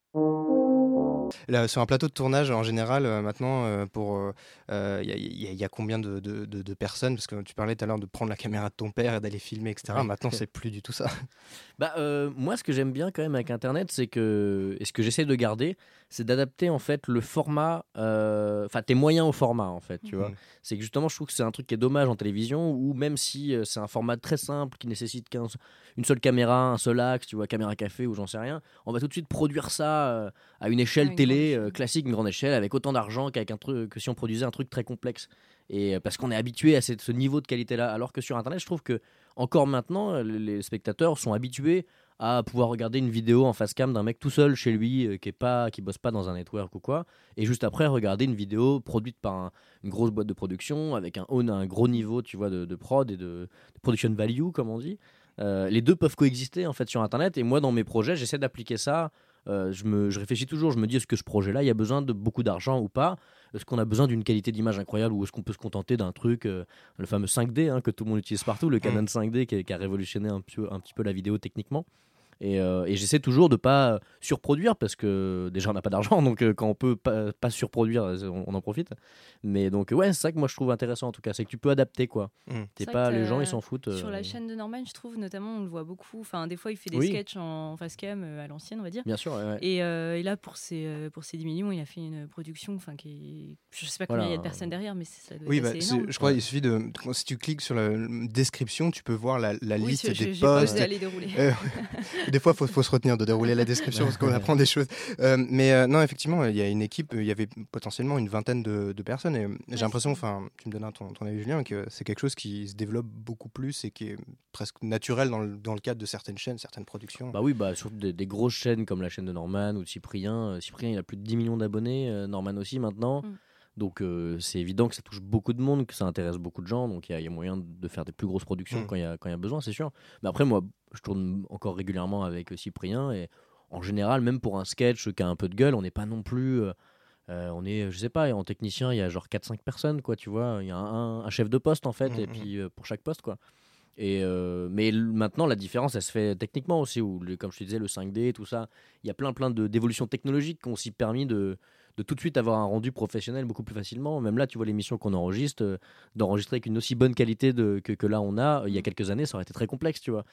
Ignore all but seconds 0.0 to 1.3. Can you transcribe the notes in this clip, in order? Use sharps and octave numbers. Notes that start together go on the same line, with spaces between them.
D#3
C4
D2